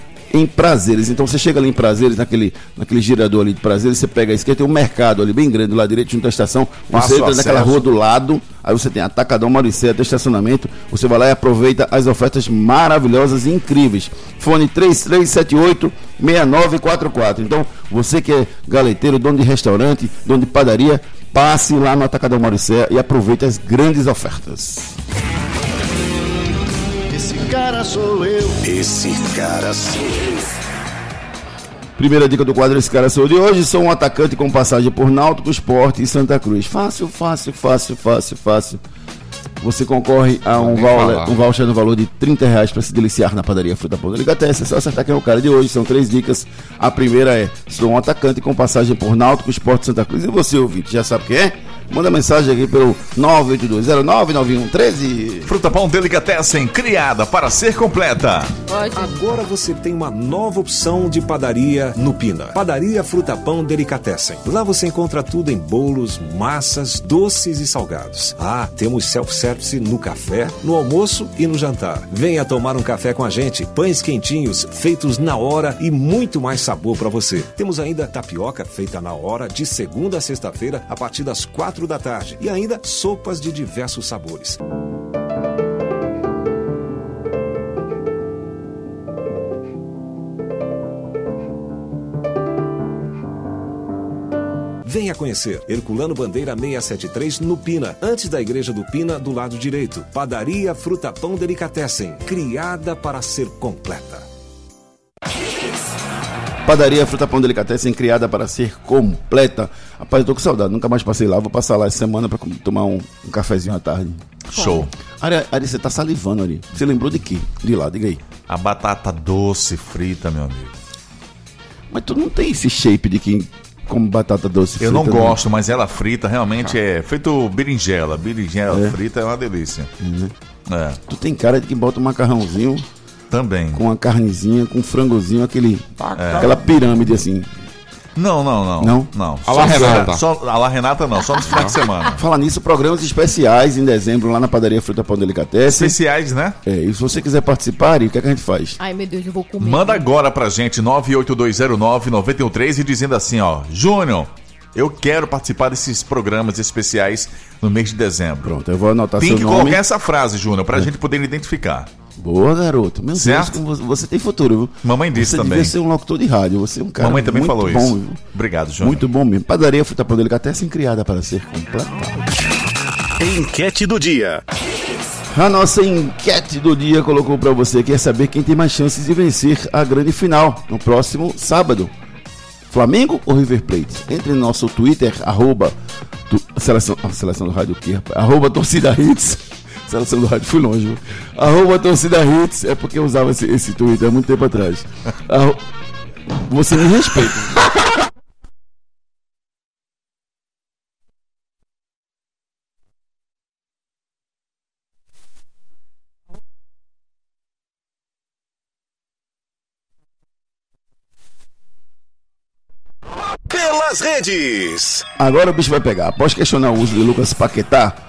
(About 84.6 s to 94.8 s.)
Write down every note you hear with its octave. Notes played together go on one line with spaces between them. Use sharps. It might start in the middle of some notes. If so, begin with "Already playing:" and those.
Already playing: D2 E3 C5
D2
D2
D2 D5
E5
D2
D5
E3 A4
D2 C5
G4
E1 E4
D2 G4
D2 A4
D3
E1
E1
A4
D2 C5
D2 A4
E3 G4
A4
G1
A4
G1
E3
G1
G1
E3 D5
C5
G2 A4
C5
C3 G4
E3
C3
E3
C2 A4
C5
C2 D5
D5
C2
C2
A4
D2 C5
D2
D2
D3
D3
D5
D3 G4
E4
D3 G4
D2
D3
G1
G1
G1
G2
D3
G1 D4
D3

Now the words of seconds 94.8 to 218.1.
Venha conhecer. Herculano Bandeira 673 no Pina, antes da Igreja do Pina, do lado direito. Padaria Fruta Pão Delicatessen, criada para ser completa. Padaria Fruta Pão Delicatessen, criada para ser completa. Rapaz, eu tô com saudade, nunca mais passei lá. Vou passar lá essa semana para tomar um, um cafezinho à tarde. Show. Ari, Ari, você tá salivando, Ari. Você lembrou de quê? De lá, diga aí. A batata doce frita, meu amigo. Mas tu não tem esse shape de quem come batata doce Eu não frita, né? gosto, mas ela frita realmente é feito berinjela. Berinjela É. frita é uma delícia. É, Tu tem cara de quem bota um macarrãozinho também. com uma carnezinha, com um frangozinho, aquele, É. aquela pirâmide assim. Não, não, não. Não? Não. A la Renata. Só, a la Renata não, só nos finais de semana. Fala nisso, programas especiais em dezembro lá na Padaria Fruta Pão Delicatessen. Especiais, né? É, e se você quiser participar, o que, é que a gente faz? Ai, meu Deus, eu vou comer. Manda agora pra gente, 98209-913 e dizendo assim, ó. Júnior, eu quero participar desses programas especiais no mês de dezembro. Pronto, eu vou anotar Tem seu que nome. colocar essa frase, Júnior, pra gente poder identificar. Boa, garoto. Meu Certo? Deus, você, você tem futuro, viu? Mamãe disse você também. devia ser um locutor de rádio. Você é um cara Mamãe também muito falou bom, isso. viu? Obrigado, Júnior. Muito bom mesmo. Padaria Fruta Pão Delicatessen criada para ser completa. Enquete do dia. A nossa enquete do dia colocou para você quer saber quem tem mais chances de vencer a grande final no próximo sábado. Flamengo ou River Plate? Entre no nosso Twitter, arroba, tu- seleção, seleção do rádio rapaz? Arroba torcida hits. Seleção do rádio, fui longe. viu? Arroba torcida hits, é porque eu usava esse, esse Twitter há muito tempo atrás. Arro- Você me respeita. Pelas redes. Agora o bicho vai pegar. Após questionar o uso de Lucas Paquetá